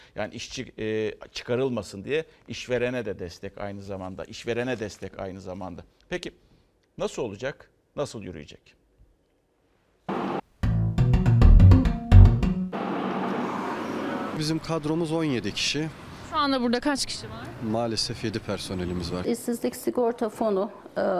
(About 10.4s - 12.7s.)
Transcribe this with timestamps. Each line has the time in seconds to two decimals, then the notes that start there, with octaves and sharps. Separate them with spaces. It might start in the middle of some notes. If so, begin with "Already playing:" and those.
10.63 A1
10.98 B2
11.13 F#3
11.26 A#2
11.42 D#1
11.60 F#2
11.71 C4
11.85 A#3
12.12 F#1
12.25 A#2
12.43 F#3